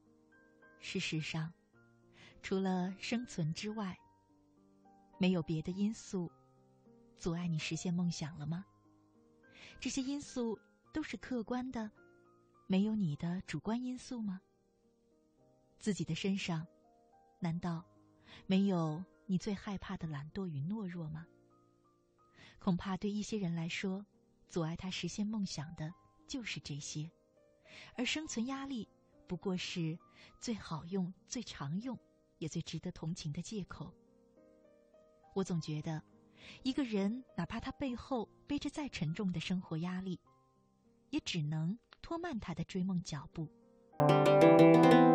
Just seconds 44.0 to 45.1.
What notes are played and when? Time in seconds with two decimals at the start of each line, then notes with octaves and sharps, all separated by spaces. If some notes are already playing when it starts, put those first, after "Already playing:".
Already playing: D3 C4
44.09 G3
44.26 G3
44.41 E3
44.59 E3
44.74 B3
44.83 C4
44.91 B3